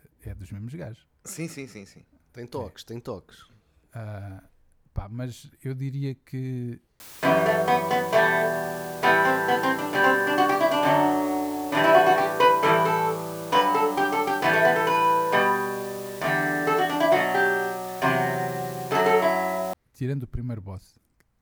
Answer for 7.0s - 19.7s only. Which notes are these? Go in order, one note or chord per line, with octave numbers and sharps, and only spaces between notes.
F#2 E3 G3 B3
A3
B3
B3
E2 B2 G3 A3
A2 E3 G3 B3
C4
B3
C4
D4
B2 G3
C4
D4
F#4
G4
E4
D4
F#2 D3 F#3
A2 E3 G3 D4
E4
F#4
F#4
G4
B4
A2 E3 G3 A4
A4
G2 F#3 B4
A4
G4
A4
G4
A2 E3 G3 B3
A3
B3
A4
B4
B2 G3
E2 D3 G3
A4
F#4
D4
E4
B2 F#3 F#4
G4
E2 C3 F#3
F#2 F#3 A4
A4
E4